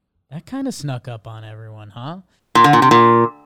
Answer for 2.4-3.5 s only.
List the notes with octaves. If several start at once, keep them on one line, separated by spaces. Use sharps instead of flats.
A#2
D3
A#2
C3
A#2